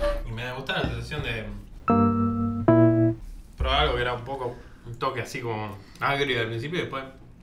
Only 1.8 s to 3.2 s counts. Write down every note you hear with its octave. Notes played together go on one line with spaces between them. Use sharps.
G2 A#3 E6
A#2 E4